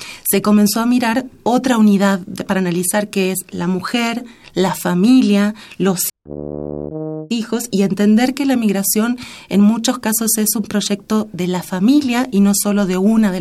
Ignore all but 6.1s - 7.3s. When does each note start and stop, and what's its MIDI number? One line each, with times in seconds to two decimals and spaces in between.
6.27 6.89 38
6.91 7.22 51